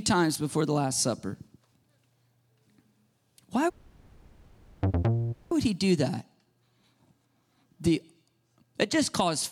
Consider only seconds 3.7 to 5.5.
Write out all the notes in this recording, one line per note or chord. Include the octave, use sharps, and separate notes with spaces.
G2
F2
A#2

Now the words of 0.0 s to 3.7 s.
times before the Last Supper. Why